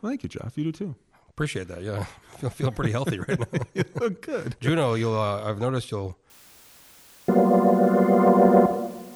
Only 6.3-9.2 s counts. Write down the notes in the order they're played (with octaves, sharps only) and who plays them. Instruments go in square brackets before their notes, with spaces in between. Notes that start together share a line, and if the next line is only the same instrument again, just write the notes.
[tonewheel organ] F#3 G3 A#3 B3 F4